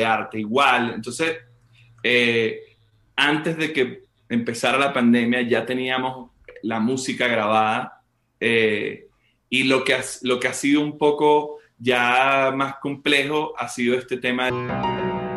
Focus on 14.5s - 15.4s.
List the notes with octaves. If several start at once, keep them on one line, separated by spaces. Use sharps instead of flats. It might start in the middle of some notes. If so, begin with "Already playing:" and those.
Already playing: B2 C6
C2
A#5
F#3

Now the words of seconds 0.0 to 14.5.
arte igual. Entonces, eh, antes de que empezara la pandemia ya teníamos la música grabada eh, y lo que, ha, lo que ha sido un poco ya más complejo ha sido este tema